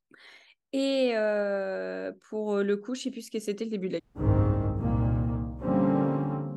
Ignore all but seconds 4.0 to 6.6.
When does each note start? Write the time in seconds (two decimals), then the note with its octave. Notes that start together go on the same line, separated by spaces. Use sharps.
4.19 F#1 C2 G#2 D#3 C4
4.78 C2 A#2 D#3 A#3
5.61 D3 F3 G3 A#3 C4 C#4